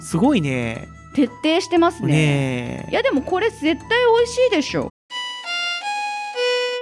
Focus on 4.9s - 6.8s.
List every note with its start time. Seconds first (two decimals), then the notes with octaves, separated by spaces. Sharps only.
5.11 B5
5.45 F5
5.83 G#5
6.35 B4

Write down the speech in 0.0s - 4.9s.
すごいね。徹底してますね。ねいや、でもこれ絶対美味しいでしょ。